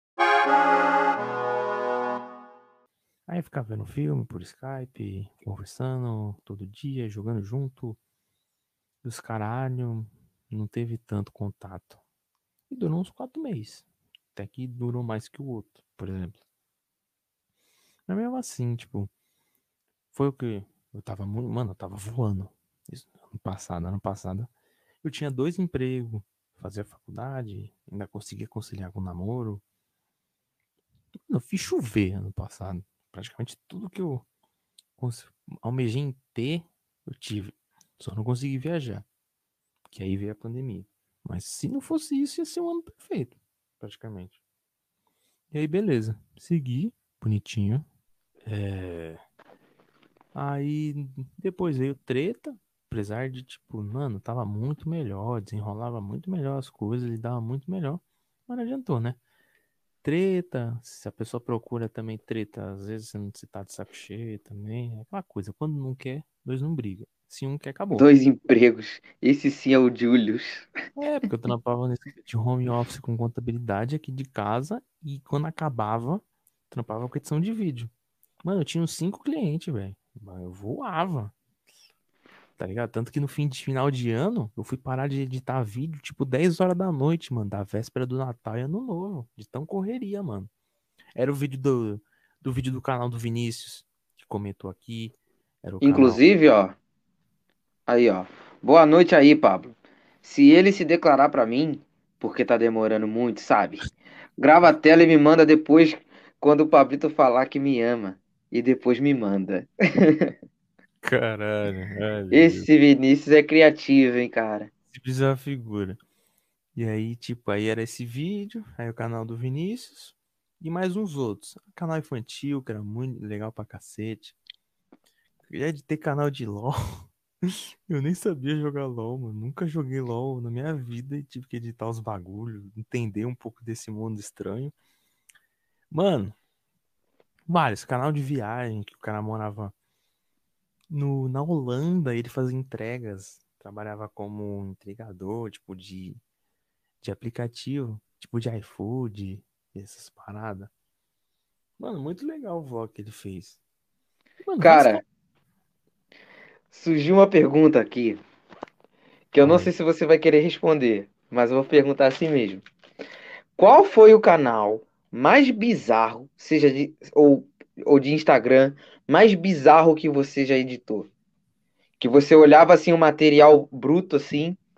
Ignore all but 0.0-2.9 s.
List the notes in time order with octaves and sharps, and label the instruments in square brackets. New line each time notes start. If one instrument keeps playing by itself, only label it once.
[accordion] F4 G#4 C#5 G5 C#6
F3 C#4 D4 G#4
B2 G#3 B3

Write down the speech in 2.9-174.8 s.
aí ficar vendo filme por Skype, conversando todo dia, jogando junto. Dos caralho, não teve tanto contato. E durou uns quatro meses. Até que durou mais que o outro, por exemplo. Mas mesmo assim, tipo, foi o que eu tava, mano, eu tava voando. Isso, ano passado, ano passado, eu tinha dois empregos, fazia faculdade, ainda conseguia conciliar com o namoro. Eu fiz chover ano passado. Praticamente tudo que eu almejei em ter, eu tive. Só não consegui viajar. Que aí veio a pandemia. Mas se não fosse isso, ia ser um ano perfeito. Praticamente. E aí, beleza. Segui, bonitinho. É... Aí depois veio treta, apesar de, tipo, mano, tava muito melhor, desenrolava muito melhor as coisas, lidava muito melhor. Mas não adiantou, né? Treta, se a pessoa procura também treta, às vezes você tá de saco cheio também, é aquela coisa, quando não quer, dois não brigam. Se um quer, acabou. Dois empregos. Esse sim é o Julius. É, porque eu trampava nesse de home office com contabilidade aqui de casa e quando acabava, trampava com edição de vídeo. Mano, eu tinha uns cinco clientes, velho. Eu voava. Tá ligado? Tanto que no fim de final de ano, eu fui parar de editar vídeo, tipo, 10 horas da noite, mano, da véspera do Natal e Ano Novo. De tão correria, mano. Era o vídeo do, do vídeo do canal do Vinícius, que comentou aqui. Inclusive, canal... ó. Aí, ó. Boa noite aí, Pablo. Se ele se declarar para mim, porque tá demorando muito, sabe? Grava a tela e me manda depois quando o Pablito falar que me ama e depois me manda. Caralho. Esse Vinícius é criativo, hein, cara. Simples é uma figura. E aí, tipo, aí era esse vídeo, aí o canal do Vinícius e mais uns outros. Canal infantil, que era muito legal pra cacete. Queria de ter canal de LOL. Eu nem sabia jogar LOL, mano. Nunca joguei LOL na minha vida e tive que editar os bagulhos, entender um pouco desse mundo estranho. Mano, Vários, canal de viagem, que o cara morava no, na Holanda, ele fazia entregas, trabalhava como entregador, tipo, de, de aplicativo, tipo de iFood, essas paradas. Mano, muito legal o vlog que ele fez. Mano, cara, surgiu uma pergunta aqui, que eu Ai. não sei se você vai querer responder, mas eu vou perguntar assim mesmo. Qual foi o canal mais bizarro, seja de ou, ou de Instagram, mais bizarro que você já editou? Que você olhava assim um material bruto assim